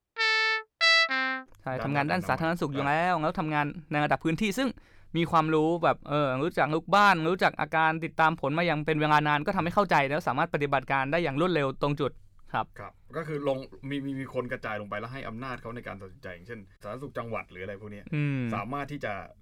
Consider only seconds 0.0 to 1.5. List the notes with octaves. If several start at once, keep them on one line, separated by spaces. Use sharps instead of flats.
A4
E5
C4